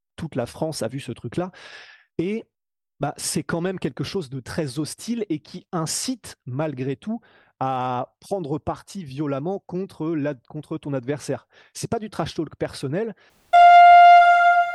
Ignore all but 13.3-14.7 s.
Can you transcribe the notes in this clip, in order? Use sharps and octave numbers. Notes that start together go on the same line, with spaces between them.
F5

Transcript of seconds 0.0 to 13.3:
toute la France a vu ce truc-là et bah, c'est quand même quelque chose de très hostile et qui incite malgré tout à prendre parti violemment contre, contre ton adversaire. C'est pas du trash talk personnel,